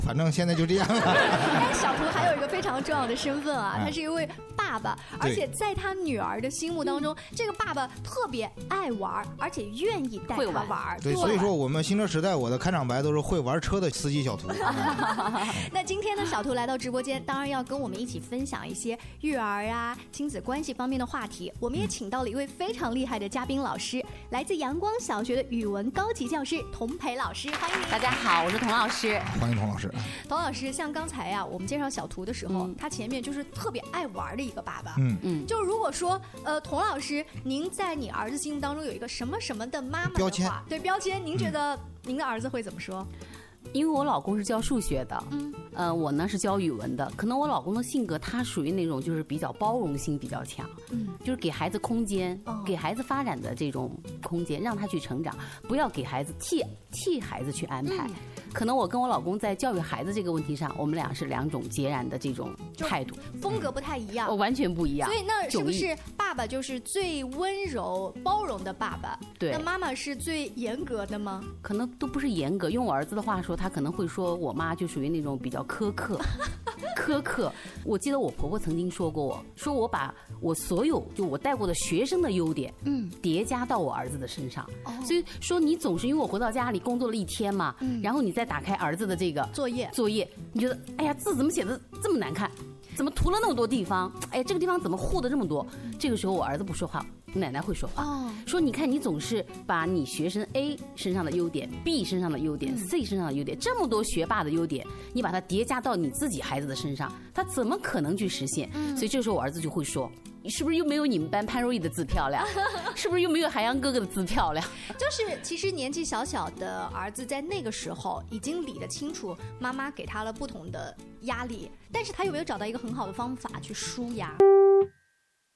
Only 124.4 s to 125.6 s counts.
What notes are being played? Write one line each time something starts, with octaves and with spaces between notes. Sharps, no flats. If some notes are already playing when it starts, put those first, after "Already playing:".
Already playing: G4